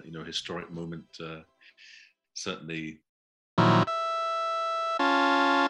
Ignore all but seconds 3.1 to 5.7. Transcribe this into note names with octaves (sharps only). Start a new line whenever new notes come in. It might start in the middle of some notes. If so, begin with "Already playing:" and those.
A#2 D#3 F3 F#3 E4
E5
C#4 F4 A5